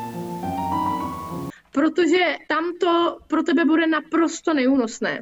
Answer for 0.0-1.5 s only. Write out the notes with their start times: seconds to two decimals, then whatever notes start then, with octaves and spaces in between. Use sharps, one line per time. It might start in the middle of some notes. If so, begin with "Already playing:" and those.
Already playing: A#2 A5
0.14 F3
0.43 F#2 G5
0.57 A#5
0.71 D#3 B5
0.86 B5
1.00 E2 C#6
1.30 C#3 F3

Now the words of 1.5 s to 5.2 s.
protože tam to pro tebe bude naprosto neúnosné.